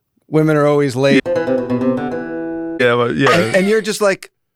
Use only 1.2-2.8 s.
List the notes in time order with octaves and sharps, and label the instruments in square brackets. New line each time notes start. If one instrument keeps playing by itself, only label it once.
[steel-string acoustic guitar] F3
E3
C3
B2
B2
C3
D3
E3